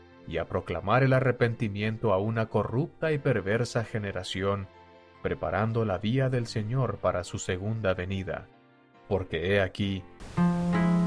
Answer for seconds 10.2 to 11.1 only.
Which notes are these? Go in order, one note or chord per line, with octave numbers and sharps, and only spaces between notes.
F3
G#3 E4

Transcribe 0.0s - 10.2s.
y a proclamar el arrepentimiento a una corrupta y perversa generación, preparando la vía del Señor para su segunda venida. Porque he aquí,